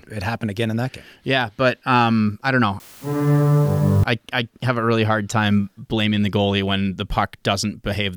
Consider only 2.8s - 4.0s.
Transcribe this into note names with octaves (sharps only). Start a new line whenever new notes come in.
D3
G2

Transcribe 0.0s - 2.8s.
But it happened again in that game. Yeah, but um, I don't know.